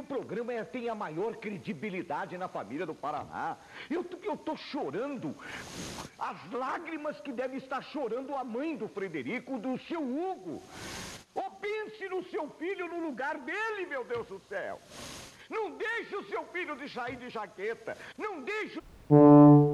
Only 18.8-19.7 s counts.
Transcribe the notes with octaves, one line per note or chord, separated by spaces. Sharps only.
D3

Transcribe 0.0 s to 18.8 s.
programa é, tem a maior credibilidade na família do Paraná. Eu estou chorando. As lágrimas que deve estar chorando a mãe do Frederico, do seu Hugo. Ou pense no seu filho no lugar dele, meu Deus do céu. Não deixe o seu filho de sair de jaqueta. Não deixe